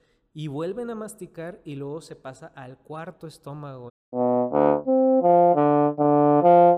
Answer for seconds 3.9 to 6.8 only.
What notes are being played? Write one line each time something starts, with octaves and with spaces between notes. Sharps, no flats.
B2
D2
C4
F3
D3
D3
F3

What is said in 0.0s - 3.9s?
y vuelven a masticar y luego se pasa al cuarto estómago.